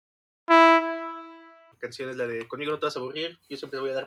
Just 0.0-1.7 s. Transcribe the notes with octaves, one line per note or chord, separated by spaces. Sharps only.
E4